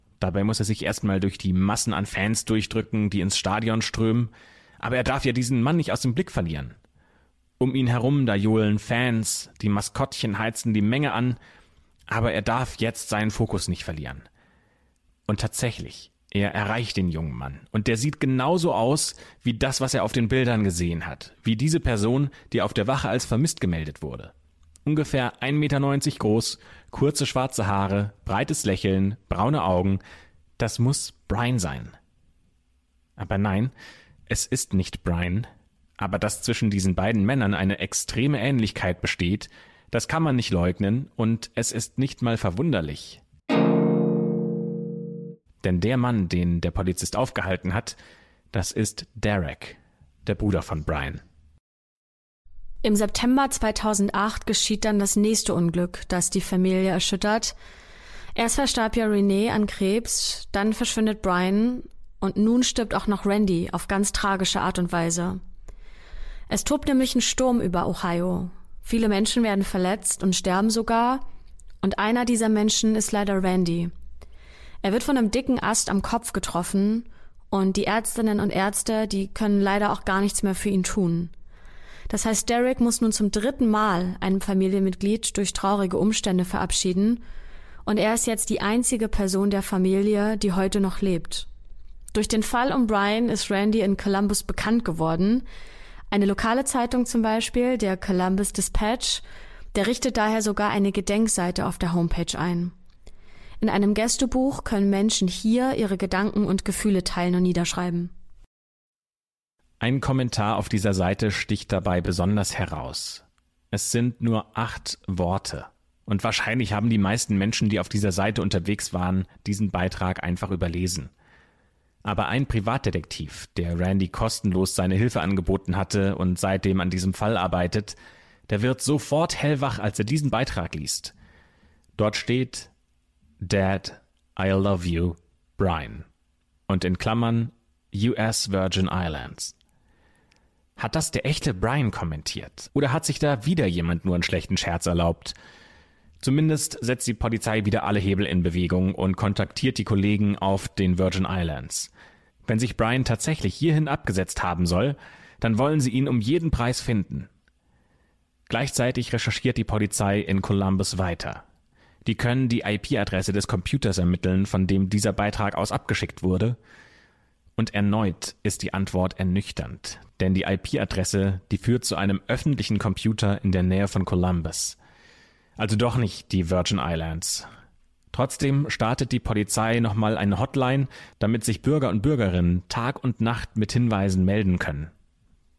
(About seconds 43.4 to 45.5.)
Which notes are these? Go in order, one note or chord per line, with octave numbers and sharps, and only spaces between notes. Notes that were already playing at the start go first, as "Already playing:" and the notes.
D3 F3 A3 A#3 C#4 D#4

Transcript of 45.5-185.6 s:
Denn der Mann, den der Polizist aufgehalten hat, das ist Derek, der Bruder von Brian. Im September 2008 geschieht dann das nächste Unglück, das die Familie erschüttert. Erst verstarb ja Renee an Krebs, dann verschwindet Brian und nun stirbt auch noch Randy auf ganz tragische Art und Weise. Es tobt nämlich ein Sturm über Ohio. Viele Menschen werden verletzt und sterben sogar, und einer dieser Menschen ist leider Randy. Er wird von einem dicken Ast am Kopf getroffen und die Ärztinnen und Ärzte, die können leider auch gar nichts mehr für ihn tun. Das heißt, Derek muss nun zum dritten Mal einem Familienmitglied durch traurige Umstände verabschieden und er ist jetzt die einzige Person der Familie, die heute noch lebt. Durch den Fall um Brian ist Randy in Columbus bekannt geworden. Eine lokale Zeitung zum Beispiel, der Columbus Dispatch, der richtet daher sogar eine Gedenkseite auf der Homepage ein. In einem Gästebuch können Menschen hier ihre Gedanken und Gefühle teilen und niederschreiben. Ein Kommentar auf dieser Seite sticht dabei besonders heraus. Es sind nur acht Worte. Und wahrscheinlich haben die meisten Menschen, die auf dieser Seite unterwegs waren, diesen Beitrag einfach überlesen. Aber ein Privatdetektiv, der Randy kostenlos seine Hilfe angeboten hatte und seitdem an diesem Fall arbeitet, der wird sofort hellwach, als er diesen Beitrag liest. Dort steht Dad, I love you, Brian. Und in Klammern US Virgin Islands. Hat das der echte Brian kommentiert? Oder hat sich da wieder jemand nur einen schlechten Scherz erlaubt? Zumindest setzt die Polizei wieder alle Hebel in Bewegung und kontaktiert die Kollegen auf den Virgin Islands. Wenn sich Brian tatsächlich hierhin abgesetzt haben soll, dann wollen sie ihn um jeden Preis finden. Gleichzeitig recherchiert die Polizei in Columbus weiter. Die können die IP-Adresse des Computers ermitteln, von dem dieser Beitrag aus abgeschickt wurde. Und erneut ist die Antwort ernüchternd, denn die IP-Adresse, die führt zu einem öffentlichen Computer in der Nähe von Columbus. Also doch nicht die Virgin Islands. Trotzdem startet die Polizei nochmal eine Hotline, damit sich Bürger und Bürgerinnen Tag und Nacht mit Hinweisen melden können.